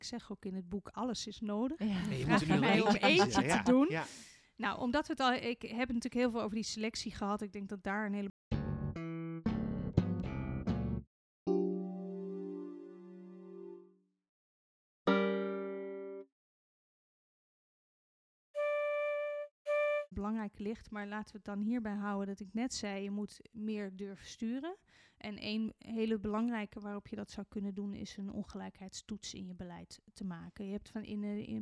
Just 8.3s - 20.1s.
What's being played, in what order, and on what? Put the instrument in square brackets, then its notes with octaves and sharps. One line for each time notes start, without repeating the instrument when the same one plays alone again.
[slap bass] F#1 D2 G2
E3
D1 B1 G2 A3
G2 F3 F#3 B3
E1 C2 C3
C#2 A#2 F#3 A3
[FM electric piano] F#3 D4 F4 G4
[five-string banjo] G3 C#4 A#4
[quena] D5
D5